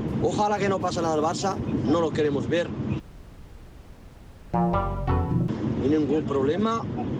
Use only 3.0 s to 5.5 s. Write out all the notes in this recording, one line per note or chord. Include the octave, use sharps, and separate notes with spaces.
A#2 F3
F#1 G3
F1 E2 C#3 F#4 A4 B4
B2 D#3 F3